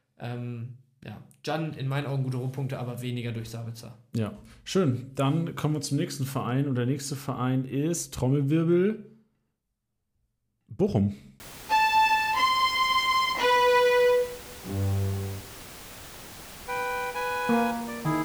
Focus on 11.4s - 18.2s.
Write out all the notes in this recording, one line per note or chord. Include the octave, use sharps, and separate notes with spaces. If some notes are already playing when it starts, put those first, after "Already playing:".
A5
C6
B4
G2
B4 G5
B4 G#5
A#3
D5
D#3 E4 G#4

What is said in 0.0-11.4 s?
ähm, ja, Jan in meinen Augen gute Rohpunkte, aber weniger durch Sabitzer. Ja, schön. Dann kommen wir zum nächsten Verein und der nächste Verein ist Trommelwirbel Bochum.